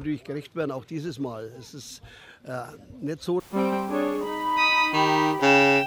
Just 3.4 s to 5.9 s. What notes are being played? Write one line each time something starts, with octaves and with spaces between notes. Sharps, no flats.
G3 C4 G5
D4 G#4 C#5
D#4 B5
D#6 B6
D#3 G4
C#3 G5 E7